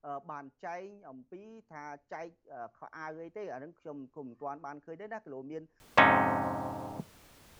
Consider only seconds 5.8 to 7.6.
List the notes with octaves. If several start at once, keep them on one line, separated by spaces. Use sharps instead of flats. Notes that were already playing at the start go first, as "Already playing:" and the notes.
F2 G#2 C3 C#4 D#4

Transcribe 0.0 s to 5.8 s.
បានចែងអំពីថាចែកខោអាវអីទេអានឹងខ្ញុំក៏មិនទាន់បានឃើញទេណាគីឡូមាន